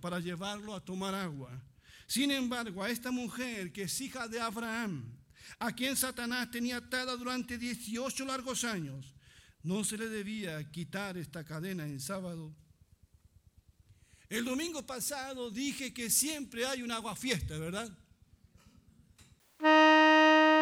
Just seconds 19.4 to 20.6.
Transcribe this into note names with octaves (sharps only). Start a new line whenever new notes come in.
D#4